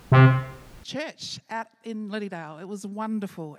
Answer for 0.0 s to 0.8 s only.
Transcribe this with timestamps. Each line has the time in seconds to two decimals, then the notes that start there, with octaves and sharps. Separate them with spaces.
0.12 C3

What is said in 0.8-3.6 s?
church out in Lilydale. It was wonderful,